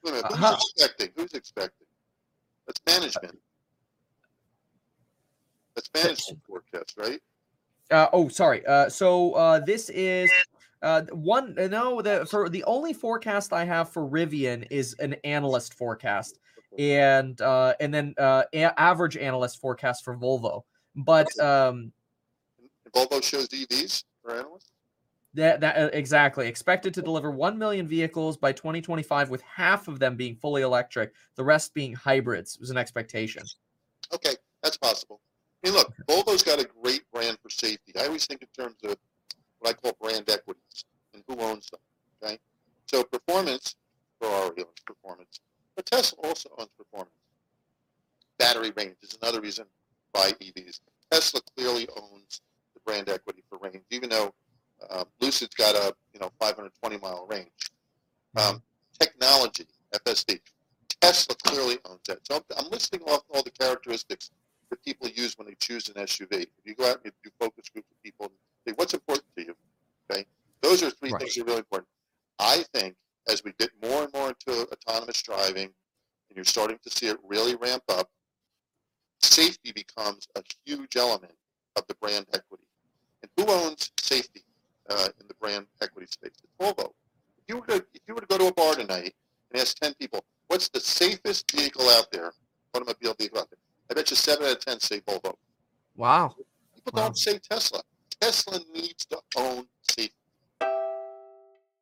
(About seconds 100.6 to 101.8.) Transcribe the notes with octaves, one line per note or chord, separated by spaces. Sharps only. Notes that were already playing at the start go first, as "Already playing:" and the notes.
G4 E5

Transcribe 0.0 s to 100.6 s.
Wait a minute, who's uh, expecting? Who's expecting? That's management. That's management forecast, right? Uh, oh, sorry. Uh, so uh, this is uh, one uh, no, the for the only forecast I have for Rivian is an analyst forecast, and uh, and then uh, a- average analyst forecast for Volvo. But um, Volvo shows EVs for analysts. That that uh, exactly expected to deliver one million vehicles by 2025, with half of them being fully electric, the rest being hybrids. Was an expectation. Okay, that's possible. Mean, look, Volvo's got a great brand for safety. I always think in terms of what I call brand equities and who owns them. Okay, so performance, Ferrari owns performance, but Tesla also owns performance. Battery range is another reason buy EVs. Tesla clearly owns the brand equity for range, even though uh, Lucid's got a you know 520 mile range. Um, technology, FSD, Tesla clearly owns that. So I'm listing off all the characteristics that people use when they choose an SUV. If you go out and do focus groups of people, say, what's important to you? Okay, those are three right. things that are really important. I think as we get more and more into autonomous driving, and you're starting to see it really ramp up, safety becomes a huge element of the brand equity. And who owns safety uh, in the brand equity space? It's Volvo. If you were to if you were to go to a bar tonight and ask ten people, what's the safest vehicle out there, automobile vehicle out there? I bet you seven out of ten say Volvo. Wow. People Wow. don't say Tesla. Tesla needs to own safety.